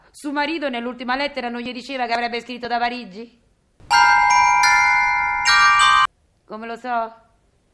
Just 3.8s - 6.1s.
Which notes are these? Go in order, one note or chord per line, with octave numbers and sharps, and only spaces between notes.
G#5 A#5 B5 F6 G6 C7
B5 D7
F6 F#6 A6 C7
D6 F6 G6 A#6 D7 F7
C6 C#6 D#6 G6 F#7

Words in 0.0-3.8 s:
Suo marito nell'ultima lettera non gli diceva che avrebbe scritto da Parigi?